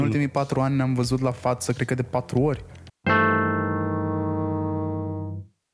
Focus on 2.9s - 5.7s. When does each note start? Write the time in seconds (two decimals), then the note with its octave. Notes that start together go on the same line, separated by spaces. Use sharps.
3.07 G2 D#3 E3 A3 C5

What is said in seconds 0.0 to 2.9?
ultimii patru ani ne-am văzut la față, cred că de patru ori.